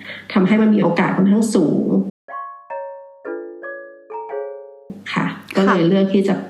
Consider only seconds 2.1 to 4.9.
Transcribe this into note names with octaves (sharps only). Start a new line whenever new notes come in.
D5 F5 G5 C6 C#6
C#5 D#5 G5 A#5
D4 F4 A4 B4 D#5
C#5 D5 D6
A4 G#5 A#5
G#4 C5 C#5 F5 G5 G#5